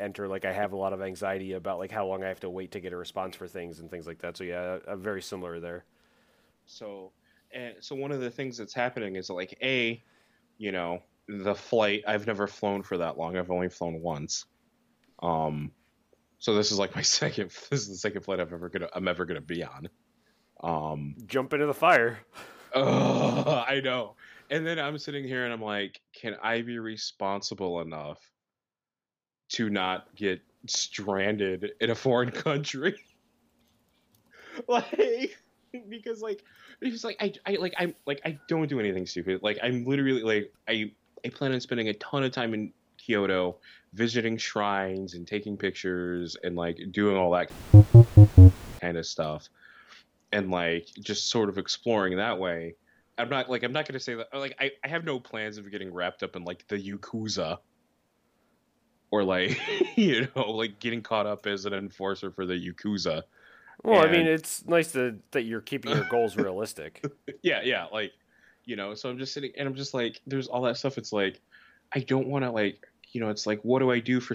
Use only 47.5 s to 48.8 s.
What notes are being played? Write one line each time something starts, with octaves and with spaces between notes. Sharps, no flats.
G#2
A#2
G#2
F#2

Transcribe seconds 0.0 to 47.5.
enter, like I have a lot of anxiety about like how long I have to wait to get a response for things and things like that. So yeah, I'm very similar there. So, and so one of the things that's happening is like a, you know, the flight. I've never flown for that long. I've only flown once. Um, so this is like my second. This is the second flight I've ever gonna I'm ever gonna be on. Um, jump into the fire. Oh, I know. And then I'm sitting here and I'm like, can I be responsible enough to not get stranded in a foreign country. like because like because like I, I like I'm like I don't do anything stupid. Like I'm literally like I I plan on spending a ton of time in Kyoto visiting shrines and taking pictures and like doing all that